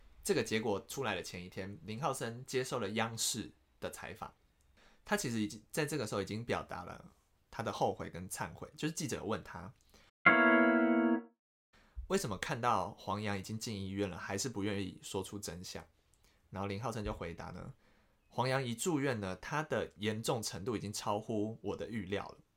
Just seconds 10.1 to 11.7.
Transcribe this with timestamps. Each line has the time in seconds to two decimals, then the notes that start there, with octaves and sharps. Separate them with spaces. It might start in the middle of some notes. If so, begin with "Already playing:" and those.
10.26 A#3 B3 E4 C#5 F5